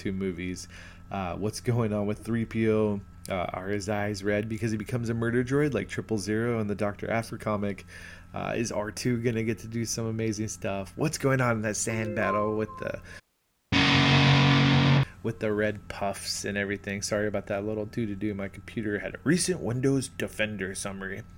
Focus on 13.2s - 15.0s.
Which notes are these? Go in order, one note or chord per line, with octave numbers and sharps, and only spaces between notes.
C#3 A#3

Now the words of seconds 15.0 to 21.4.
with the red puffs and everything? Sorry about that little do to do. My computer had a recent Windows Defender summary.